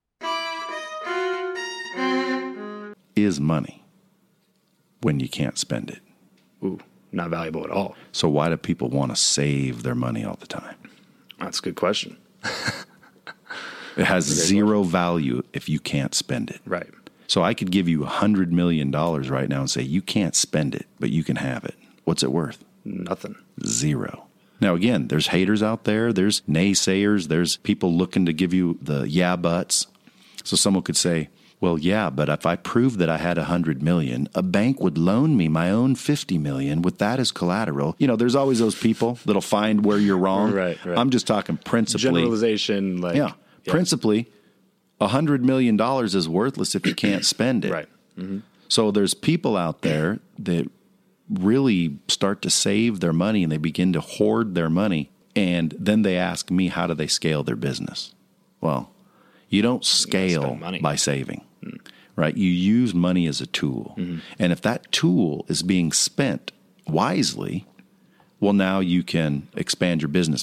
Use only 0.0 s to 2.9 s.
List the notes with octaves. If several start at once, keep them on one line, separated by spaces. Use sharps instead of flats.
E4 D6
D#5
F4 F#4
A#5
F#3 C4
G#3